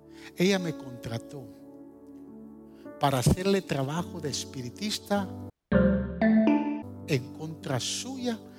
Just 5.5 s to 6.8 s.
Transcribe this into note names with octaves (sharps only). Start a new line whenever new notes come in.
D2 C3 F3 G3
A3
D4